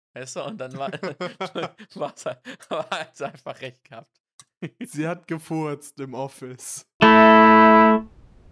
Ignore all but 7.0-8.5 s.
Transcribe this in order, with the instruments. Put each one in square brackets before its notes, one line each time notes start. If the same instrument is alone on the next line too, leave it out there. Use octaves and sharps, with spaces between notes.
[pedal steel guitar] A3 [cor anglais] E4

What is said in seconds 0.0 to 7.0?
Weißt du, und dann war, war's, halt- einfach recht gehabt. Sie hat gefurzt im Office.